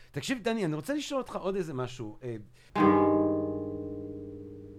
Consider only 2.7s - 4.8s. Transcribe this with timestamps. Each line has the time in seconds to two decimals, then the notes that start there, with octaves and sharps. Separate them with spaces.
2.75 G2 D#3 G#3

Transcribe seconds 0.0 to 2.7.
תקשיב, דני, אני רוצה לשאול אותך עוד איזה משהו. אה,